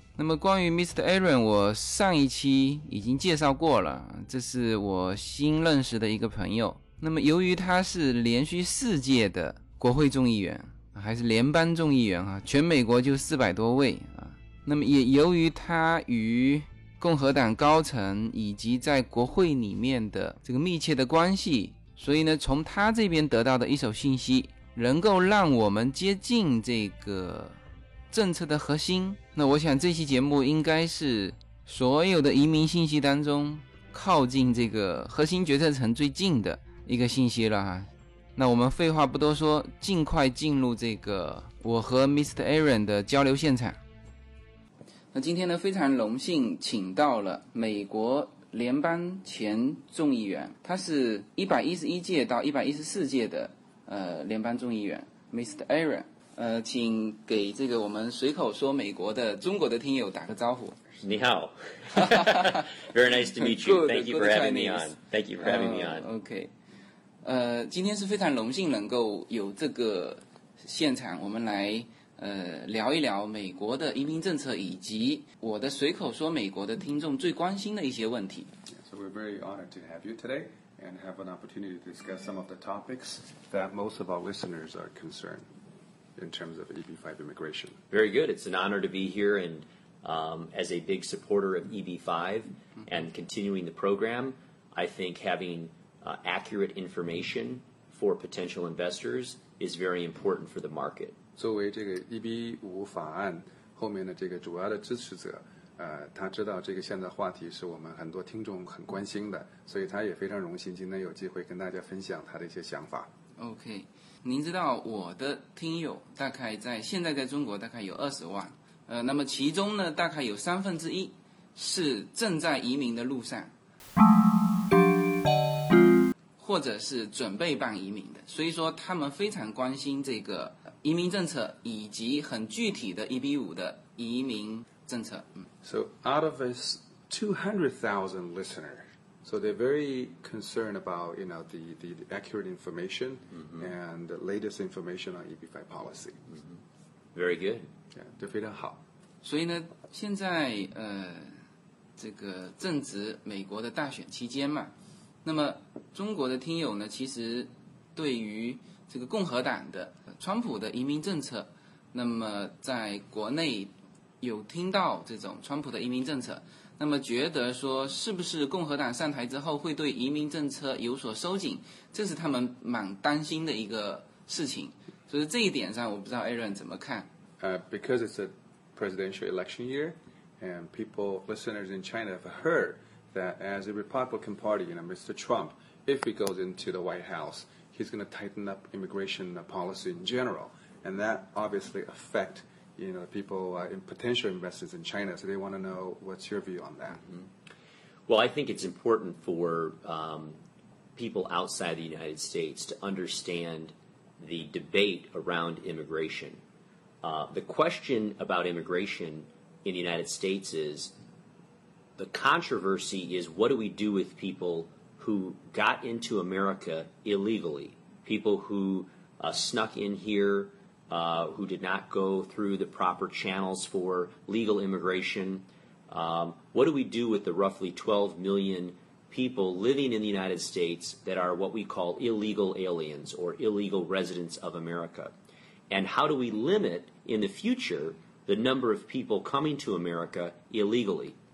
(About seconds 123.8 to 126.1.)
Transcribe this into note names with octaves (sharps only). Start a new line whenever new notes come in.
F3 F#3 G#3 A3
F3 F#3 D4 G4 D7
D3 D#5 F#5
F3 G#3 C4 F4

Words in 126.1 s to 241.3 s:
或者是准备办移民的，所以说他们非常关心这个移民政策以及很具体的 EB 五的移民政策。嗯。So out of this two hundred thousand listeners, so they're very concerned about you know the the, accurate information mm-hmm. and the latest information on EB five policy. Mm-hmm. Very good. Yeah，都非常好。所以呢，现在呃，这个正值美国的大选期间嘛。那么中国的听友呢，其实对于这个共和党的川普的移民政策，那么在国内有听到这种川普的移民政策，那么觉得说是不是共和党上台之后会对移民政策有所收紧，这是他们蛮担心的一个事情。所以这一点上，我不知道 Aaron 怎么看。呃，because it's a presidential election year, and people listeners in China have heard. That as a Republican Party, you know, Mr. Trump, if he goes into the White House, he's going to tighten up immigration policy in general, and that obviously affect you know people uh, in potential investors in China. So they want to know what's your view on that. Mm-hmm. Well, I think it's important for um, people outside the United States to understand the debate around immigration. Uh, the question about immigration in the United States is the controversy is what do we do with people who got into America illegally? People who uh, snuck in here, uh, who did not go through the proper channels for legal immigration. Um, what do we do with the roughly 12 million people living in the United States that are what we call illegal aliens or illegal residents of America? And how do we limit in the future the number of people coming to America illegally?